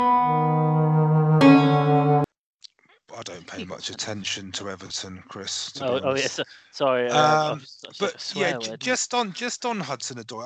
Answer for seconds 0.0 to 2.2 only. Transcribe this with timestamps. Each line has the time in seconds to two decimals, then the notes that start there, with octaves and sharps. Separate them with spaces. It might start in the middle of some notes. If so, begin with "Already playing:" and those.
Already playing: B3
0.20 D#3
1.41 D3 C#4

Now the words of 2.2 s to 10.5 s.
I don't pay much attention to Everton, Chris. To oh, oh yeah, so, sorry. Uh, um, but yeah, word. just on just on Hudson Odoi.